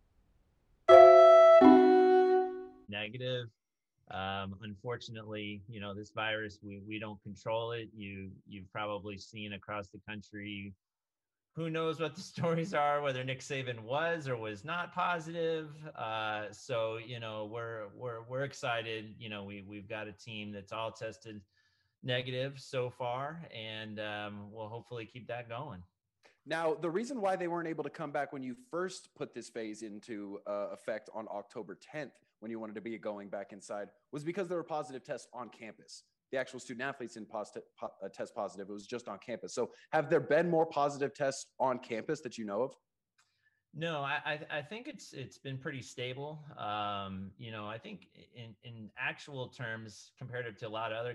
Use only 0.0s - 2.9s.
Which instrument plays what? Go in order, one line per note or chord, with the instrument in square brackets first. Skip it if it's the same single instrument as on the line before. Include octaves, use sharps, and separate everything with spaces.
[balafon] F#4 C5 F5 [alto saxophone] E5
[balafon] C4 D#4 [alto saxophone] F#4